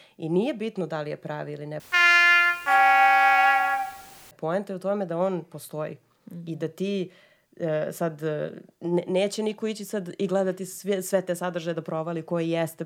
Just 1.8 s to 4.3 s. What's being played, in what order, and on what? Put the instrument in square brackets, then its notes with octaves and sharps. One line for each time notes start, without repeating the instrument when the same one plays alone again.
[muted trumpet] F4
[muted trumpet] C#4 [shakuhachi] G5